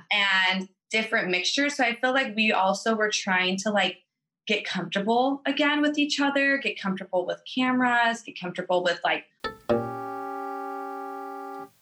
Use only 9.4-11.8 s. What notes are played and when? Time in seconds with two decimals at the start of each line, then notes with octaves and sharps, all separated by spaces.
9.45 A4
9.70 A#2 C#4 G4